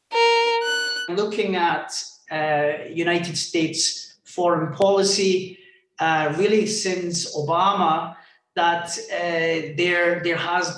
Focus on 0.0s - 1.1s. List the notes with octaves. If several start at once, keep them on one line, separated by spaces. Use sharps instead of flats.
A#4
F#6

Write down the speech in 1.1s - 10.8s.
looking at uh, United States foreign policy, uh, really since Obama that uh, there there has